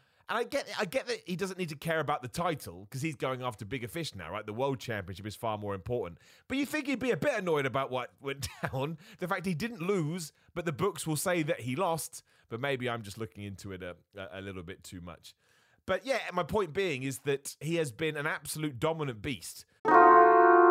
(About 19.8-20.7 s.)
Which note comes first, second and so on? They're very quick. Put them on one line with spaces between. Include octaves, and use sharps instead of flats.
A4 D#4 F#4 F4